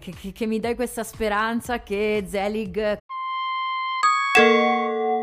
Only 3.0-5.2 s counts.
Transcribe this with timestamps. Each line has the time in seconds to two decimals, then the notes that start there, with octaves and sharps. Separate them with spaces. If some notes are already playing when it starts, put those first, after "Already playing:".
3.11 C6
4.03 C#6 D#6 G#6
4.35 A#3 A4 A#4 F#5 G#6 E7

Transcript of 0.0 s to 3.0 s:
che, che, mi dai questa speranza che Zelig